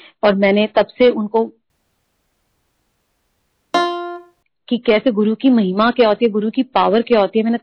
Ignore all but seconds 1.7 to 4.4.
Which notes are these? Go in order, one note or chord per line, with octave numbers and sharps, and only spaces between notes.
F4